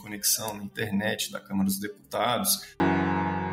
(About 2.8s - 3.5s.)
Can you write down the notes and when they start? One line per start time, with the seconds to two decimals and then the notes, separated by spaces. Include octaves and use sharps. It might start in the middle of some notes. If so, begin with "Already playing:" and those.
Already playing: F#1 F#2 E3 F#4